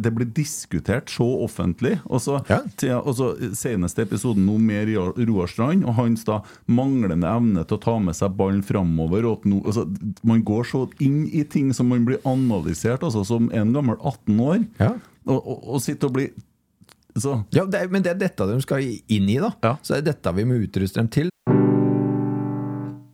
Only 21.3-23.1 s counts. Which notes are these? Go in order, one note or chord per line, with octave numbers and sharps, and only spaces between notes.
B2 D3 G3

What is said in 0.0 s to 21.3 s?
Det blir diskutert så offentlig. Og så, Ja. til, og så Seneste episoden nå med Roar Strand og hans da manglende evne til å ta med seg ballen framover. Nå, altså, man går så inn i ting som man blir analysert altså, som en gammel 18 år, Ja. og, og, og sitter og blir så, Ja, det er, Men det er dette de skal inn i, da. Ja. Så det er dette vi må utruste dem til.